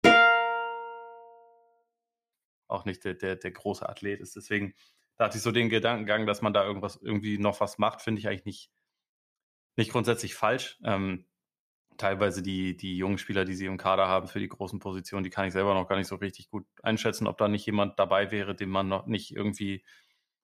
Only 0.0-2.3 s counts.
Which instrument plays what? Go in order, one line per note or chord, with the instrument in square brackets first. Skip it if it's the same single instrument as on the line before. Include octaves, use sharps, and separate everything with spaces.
[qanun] A#4 F5